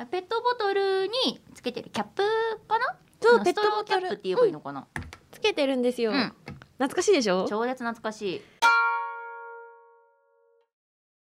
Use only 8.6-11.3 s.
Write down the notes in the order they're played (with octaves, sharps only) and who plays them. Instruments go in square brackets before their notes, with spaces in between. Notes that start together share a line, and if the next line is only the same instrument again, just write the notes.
[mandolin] A#4 C#5 F6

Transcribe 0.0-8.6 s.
ペットボトルにつけてるキャップかな？そうあのストローキャップって言えばいいのかな、つけてるんですよ。うん懐かしいでしょ？超絶懐かしい